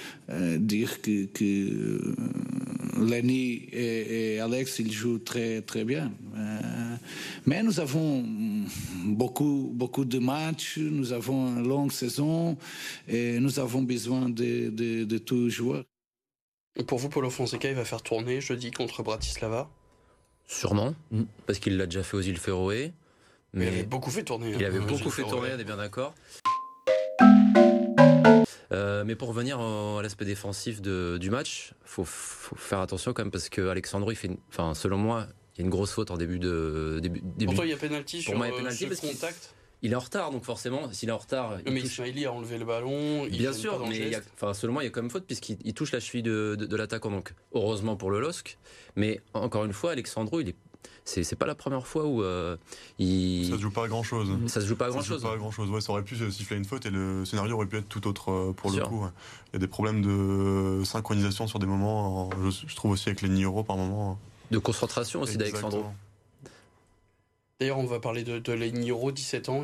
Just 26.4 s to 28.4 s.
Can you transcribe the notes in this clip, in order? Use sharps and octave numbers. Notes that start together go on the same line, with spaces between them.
C6
C5 D#5
G#3 B3 F#5
A#3 F4 D5 E5 F#5
D#3 B3 C#5 D5 G#5 B5
A#3 A4 C5 E5 A5 A#5